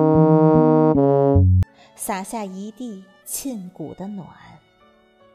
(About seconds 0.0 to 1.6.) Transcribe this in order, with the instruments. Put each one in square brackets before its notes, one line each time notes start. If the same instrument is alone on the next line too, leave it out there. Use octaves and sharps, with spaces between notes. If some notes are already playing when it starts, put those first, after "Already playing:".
Already playing: [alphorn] D#3 [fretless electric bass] C#4
[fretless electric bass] E3
B3
[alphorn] C#3 [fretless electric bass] C#4
[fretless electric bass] F#2